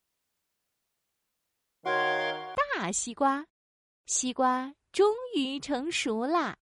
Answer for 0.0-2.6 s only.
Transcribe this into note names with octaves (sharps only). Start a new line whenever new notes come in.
D#3 F#4 A#4 C#5 F5 C6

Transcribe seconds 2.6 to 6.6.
大西瓜。西瓜终于成熟啦！